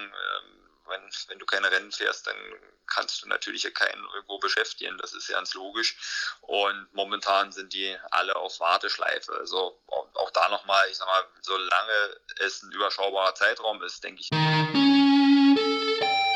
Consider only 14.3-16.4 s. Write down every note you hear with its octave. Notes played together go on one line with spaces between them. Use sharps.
D#3
C#4
A4
G5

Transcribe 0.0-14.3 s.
Ähm, wenn, wenn du keine Rennen fährst, dann kannst du natürlich keinen irgendwo beschäftigen. Das ist ganz logisch. Und momentan sind die alle auf Warteschleife. Also auch da nochmal, ich sag mal, solange es ein überschaubarer Zeitraum ist, denke ich,